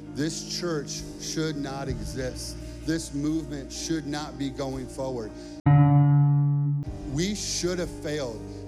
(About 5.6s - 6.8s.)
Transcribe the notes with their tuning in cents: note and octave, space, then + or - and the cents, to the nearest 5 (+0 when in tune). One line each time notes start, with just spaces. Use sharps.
D3 -40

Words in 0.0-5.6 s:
This church should not exist. This movement should not be going forward.